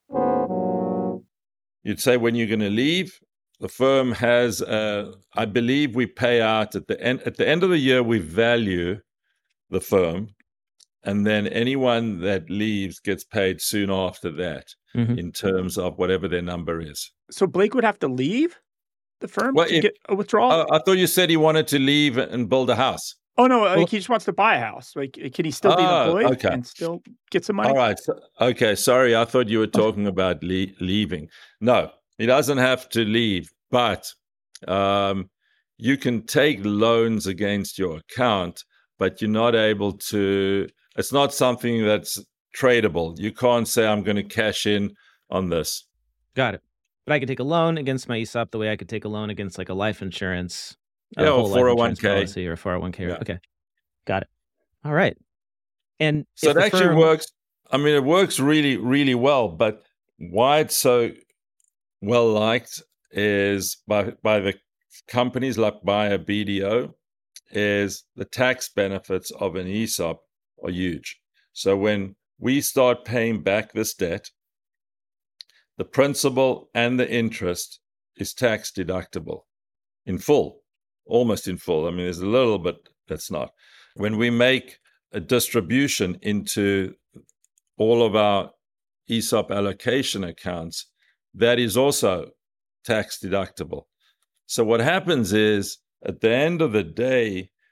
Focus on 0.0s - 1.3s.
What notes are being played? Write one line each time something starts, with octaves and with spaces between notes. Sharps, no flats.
D#2 A2 B3 C#4 C5
G2 A#2 F#3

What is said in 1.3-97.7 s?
You'd say when you're going to leave. The firm has, uh, I believe, we pay out at the end. At the end of the year, we value the firm, and then anyone that leaves gets paid soon after that, mm-hmm. in terms of whatever their number is. So Blake would have to leave the firm well, to if, get a withdrawal. Uh, I thought you said he wanted to leave and build a house. Oh no! Like he just wants to buy a house. Like, can he still be oh, employed okay. and still get some money? All right. So, okay. Sorry, I thought you were talking about le- leaving. No, he doesn't have to leave, but um, you can take loans against your account, but you're not able to. It's not something that's tradable. You can't say I'm going to cash in on this. Got it. But I could take a loan against my ESOP the way I could take a loan against like a life insurance yeah, oh or 401k or 401k. Yeah. Okay. Got it. All right. And so it actually firm... works. I mean, it works really, really well. But why it's so well liked is by by the companies like by a BDO is the tax benefits of an ESOP are huge. So when we start paying back this debt, the principal and the interest is tax deductible in full almost in full. I mean, there's a little, but that's not. When we make a distribution into all of our ESOP allocation accounts, that is also tax deductible. So what happens is at the end of the day,